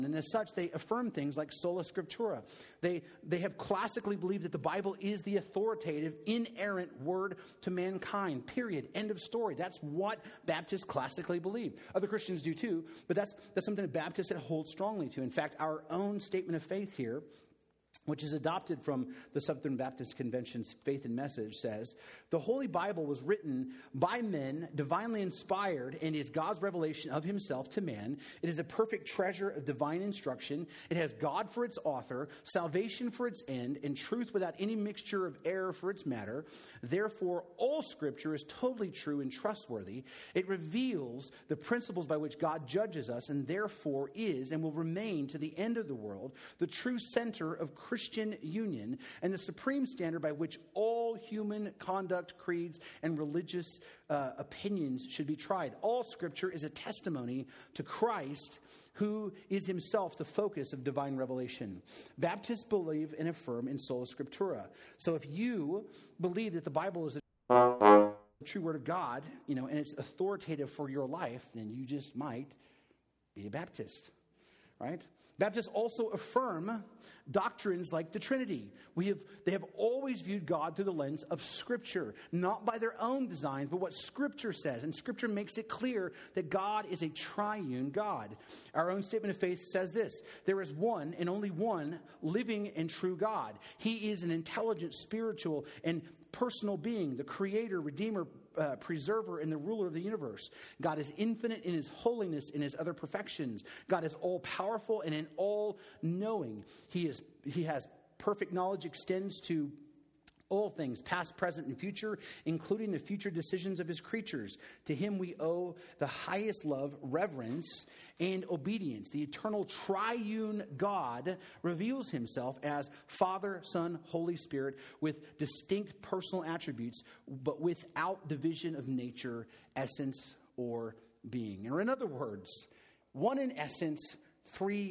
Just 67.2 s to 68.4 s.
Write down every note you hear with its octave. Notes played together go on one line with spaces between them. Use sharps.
B2
G#2